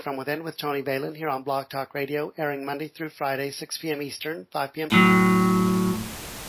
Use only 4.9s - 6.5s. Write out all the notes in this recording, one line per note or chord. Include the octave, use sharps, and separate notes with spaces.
A2 F#3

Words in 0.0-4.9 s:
from Within with Tony Valen here on Blog Talk Radio, airing Monday through Friday, 6 p.m. Eastern, 5 p.m.